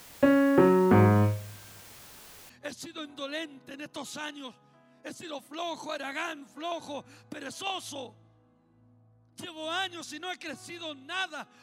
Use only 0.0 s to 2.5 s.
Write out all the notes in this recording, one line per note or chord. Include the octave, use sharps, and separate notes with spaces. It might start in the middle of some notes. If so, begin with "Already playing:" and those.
C#4
F#3
G#2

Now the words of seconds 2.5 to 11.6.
He sido indolente en estos años. He sido flojo, aragán, flojo, perezoso. Llevo años y no he crecido nada.